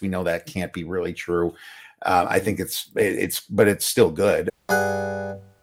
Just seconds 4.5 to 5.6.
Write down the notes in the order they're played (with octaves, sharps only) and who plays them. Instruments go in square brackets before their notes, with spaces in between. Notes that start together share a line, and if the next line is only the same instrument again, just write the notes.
[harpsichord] G2 G#4 F#5